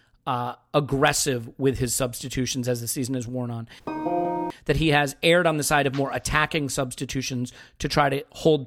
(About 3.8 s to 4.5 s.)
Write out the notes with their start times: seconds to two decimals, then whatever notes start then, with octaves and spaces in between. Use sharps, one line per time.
3.87 D#4 D#6
4.06 F3
4.25 D#4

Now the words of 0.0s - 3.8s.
uh, aggressive with his substitutions as the season has worn on.